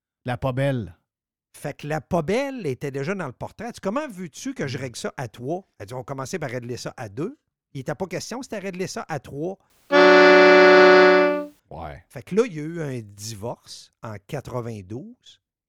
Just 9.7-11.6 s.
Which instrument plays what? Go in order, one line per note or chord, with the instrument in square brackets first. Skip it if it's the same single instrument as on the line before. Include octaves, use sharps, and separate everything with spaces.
[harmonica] F#3 D4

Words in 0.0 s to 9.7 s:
La pas belle. Fait que la pas belle était déjà dans le portrait. Comment veux-tu que je règle ça à trois? Elle dit, on commençait par régler ça à deux. Il n'était pas question, c'était régler ça à trois.